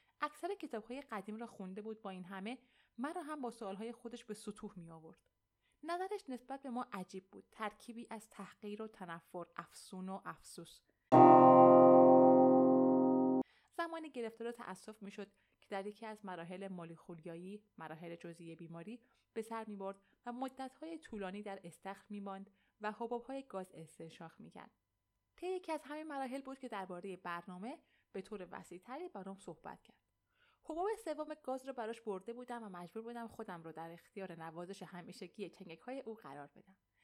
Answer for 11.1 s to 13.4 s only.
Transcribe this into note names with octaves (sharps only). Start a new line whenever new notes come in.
C3 D#3 F3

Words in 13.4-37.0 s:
زمانی گرفتار تأسف می‌شد که در یکی از مراحل مالیخولیایی مراحل جزئی بیماری به سر می برد و مدتهای طولانی در استخر می ماند و حبابهای گاز استنشاق می کرد. طی یکی از همین مراحل بود که درباره برنامه به طور وسیعتری برام صحبت کرد. حباب سوم گاز را براش برده بودم و مجبور بودم خودم رو در اختیار نوازش همیشگی چنگک های او قرار بدم.